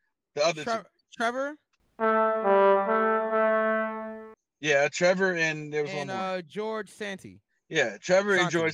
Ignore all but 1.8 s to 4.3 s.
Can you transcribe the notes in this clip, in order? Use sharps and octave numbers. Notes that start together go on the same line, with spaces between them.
A3
G3
A3
A3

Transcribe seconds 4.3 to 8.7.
Yeah, Trevor and there was and one more. uh George Santi. yeah, Trevor and George.